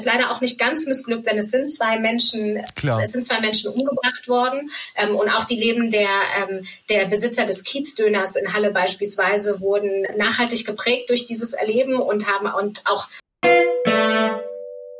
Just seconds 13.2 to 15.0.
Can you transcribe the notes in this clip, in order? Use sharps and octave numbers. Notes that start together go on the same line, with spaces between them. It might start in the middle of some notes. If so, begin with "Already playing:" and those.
F4 B4
A3 D5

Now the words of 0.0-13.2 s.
ist leider auch nicht ganz missglückt, denn es sind zwei Menschen, Klar. es sind zwei Menschen umgebracht worden ähm, und auch die Leben der, ähm, der Besitzer des Kiezdöners in Halle beispielsweise wurden nachhaltig geprägt durch dieses Erleben und haben und auch